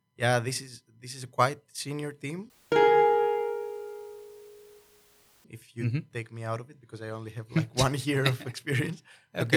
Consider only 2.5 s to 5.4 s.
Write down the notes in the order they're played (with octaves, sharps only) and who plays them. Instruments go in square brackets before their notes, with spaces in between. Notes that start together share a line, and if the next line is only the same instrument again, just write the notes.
[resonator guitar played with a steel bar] G#4 A#4